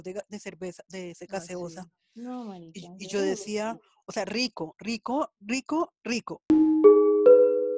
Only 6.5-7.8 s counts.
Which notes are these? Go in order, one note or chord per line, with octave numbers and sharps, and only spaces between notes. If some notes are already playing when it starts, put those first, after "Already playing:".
Already playing: D#4
G#4
B4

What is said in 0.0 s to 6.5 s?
de, de cerveza, de ese Ah, gaseosa. sí. No, Y, marica. y yo decía, o sea, rico, rico, rico, rico.